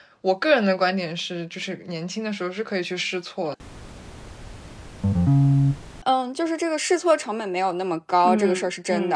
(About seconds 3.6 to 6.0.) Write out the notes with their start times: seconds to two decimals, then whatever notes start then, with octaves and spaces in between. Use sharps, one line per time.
5.04 G2
5.15 F2
5.27 C#3